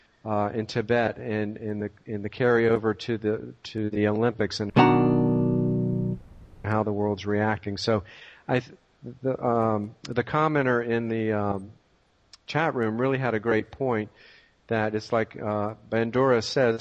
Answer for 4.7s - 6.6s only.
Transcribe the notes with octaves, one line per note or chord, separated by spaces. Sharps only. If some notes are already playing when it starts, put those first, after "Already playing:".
B1 B2 D#3 D4 F#5 A#5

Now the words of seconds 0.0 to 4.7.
uh, in Tibet and in the in the carryover to the to the Olympics and